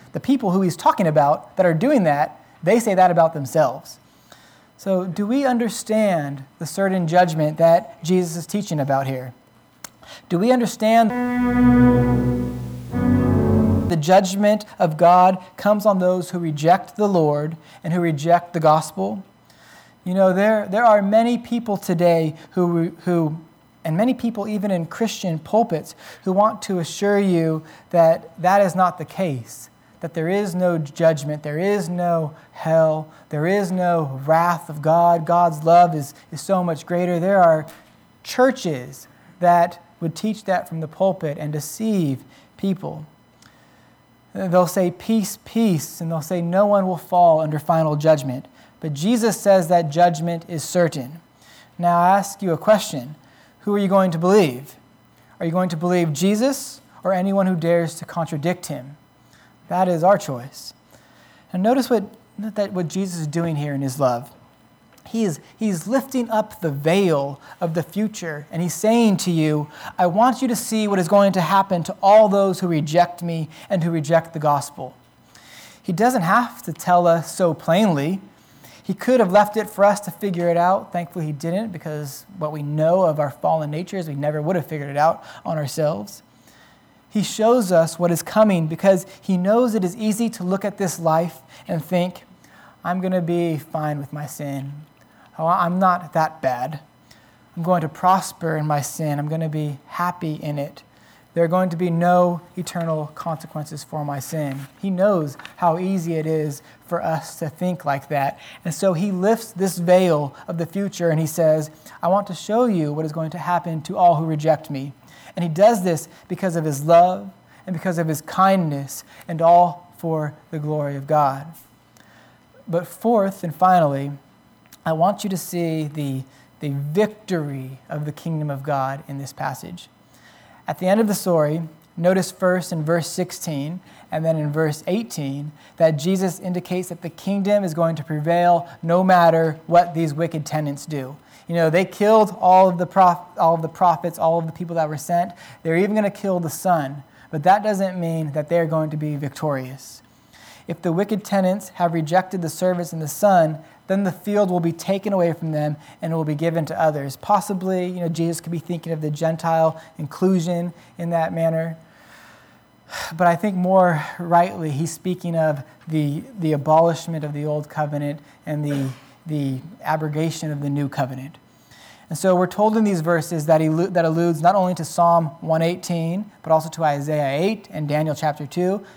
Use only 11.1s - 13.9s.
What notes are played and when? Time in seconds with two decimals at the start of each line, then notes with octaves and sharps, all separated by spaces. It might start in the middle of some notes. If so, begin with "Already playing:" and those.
Already playing: B3
11.37 C2 B2
12.91 G1 F#2 B3
13.31 A3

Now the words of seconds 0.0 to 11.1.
The people who he's talking about that are doing that, they say that about themselves. So, do we understand the certain judgment that Jesus is teaching about here? Do we understand